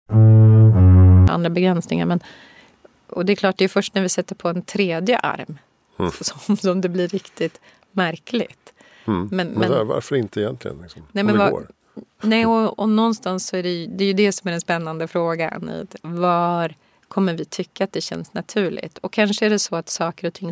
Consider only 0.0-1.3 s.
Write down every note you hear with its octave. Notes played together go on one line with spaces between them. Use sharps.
A2
F#2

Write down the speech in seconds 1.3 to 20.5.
andra begränsningar. Men, och det är klart, det är först när vi sätter på en tredje arm mm. som, som det blir riktigt märkligt. Mm. Men, men, men, varför inte egentligen? Liksom, nej, men var, nej och, och någonstans så är det, det är ju det som är den spännande frågan. Var kommer vi tycka att det känns naturligt. Och kanske är det så att saker och ting